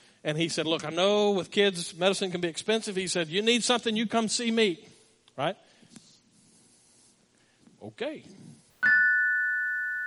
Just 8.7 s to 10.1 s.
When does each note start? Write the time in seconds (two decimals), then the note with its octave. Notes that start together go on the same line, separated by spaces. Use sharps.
8.83 F#6 A6